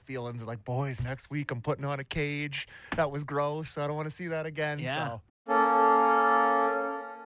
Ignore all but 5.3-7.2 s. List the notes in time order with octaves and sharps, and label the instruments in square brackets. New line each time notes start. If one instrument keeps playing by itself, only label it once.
[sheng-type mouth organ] A#3 C#4 A4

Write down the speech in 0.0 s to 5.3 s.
feelings. They're like, "Boys, next week I'm putting on a cage. That was gross. I don't want to see that again." Yeah.